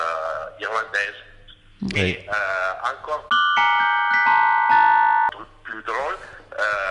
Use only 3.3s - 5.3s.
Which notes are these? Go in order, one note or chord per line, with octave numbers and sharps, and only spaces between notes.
D6 F6 F#6 F#7 G7
G#5 A#5 B6 C#7 G7
G6
F#6 B6
A5 A#5 C6
A5 A#5 F#6 A6